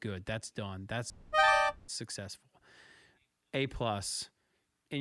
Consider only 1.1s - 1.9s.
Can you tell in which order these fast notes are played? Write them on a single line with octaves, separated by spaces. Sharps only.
D#5 G5 A5 D6 D5